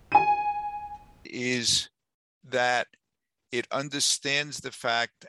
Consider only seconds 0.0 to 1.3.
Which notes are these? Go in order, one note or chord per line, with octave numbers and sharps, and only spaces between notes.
G#5 D#7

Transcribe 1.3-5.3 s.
is that it understands the fact